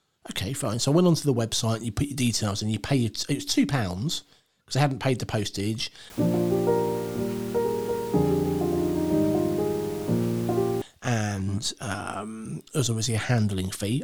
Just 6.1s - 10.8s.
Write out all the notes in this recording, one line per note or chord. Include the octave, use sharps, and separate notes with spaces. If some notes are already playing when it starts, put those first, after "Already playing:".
A#2 F3 D4
F4
G4
A#4
A#2 G3
A#4
G#4
A#4
F2 D3 G3 G#4
G4
G#4
F4
F4
D#4
D#4
G#2 D#3 G3 D#4
F4
G#4
A#2 F3
F4
G4